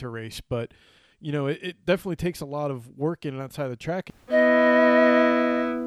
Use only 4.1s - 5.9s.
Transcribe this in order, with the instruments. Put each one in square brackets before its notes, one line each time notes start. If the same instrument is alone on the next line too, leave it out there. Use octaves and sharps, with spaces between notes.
[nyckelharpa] B3 E4 [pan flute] D#5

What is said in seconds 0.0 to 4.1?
to race but you know, it, it, definitely takes a lot of work in and outside the track